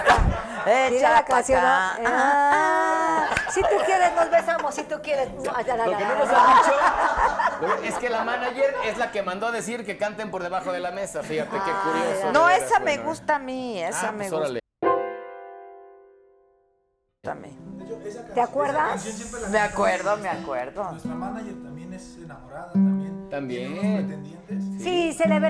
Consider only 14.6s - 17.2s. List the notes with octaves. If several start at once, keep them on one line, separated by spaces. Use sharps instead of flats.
F4 G4 B4 C5 C6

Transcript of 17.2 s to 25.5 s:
gusta a mí. ¿Te acuerdas? canción siempre la Me acuerdo, me acuerdo. Nuestra manager también es enamorada, también. También. Pretendientes. Sí, se le ve